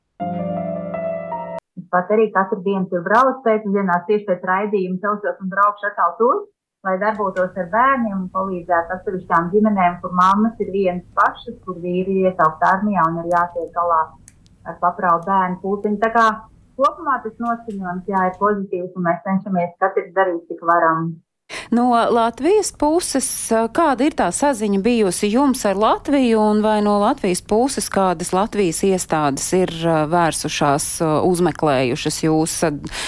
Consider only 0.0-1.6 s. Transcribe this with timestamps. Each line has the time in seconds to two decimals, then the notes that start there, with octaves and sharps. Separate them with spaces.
0.20 G2 F3 F5
0.39 D5
0.57 E5
0.76 D5
0.94 E5
1.32 A#5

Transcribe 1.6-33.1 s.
Es pat arī katru dienu tur braucu pēcdienās tieši pēc raidījuma, celšos un braukšu atkal tur, lai darbotos ar bērniem un palīdzētu atsevišķām ģimenēm, kur mammas ir vienas pašas, kur vīri ir iesaukt armijā un ir jātiek galā ar paprāvu bērnu pūciņu kopumā tas noskaņojums jā, ir pozitīvs, un mēs cenšamies katrs darīt, cik varam. No Latvijas puses, kāda ir tā saziņa bijusi jums ar Latviju, un vai no Latvijas puses kādas Latvijas iestādes ir vērsušās, uzmeklējušas jūs,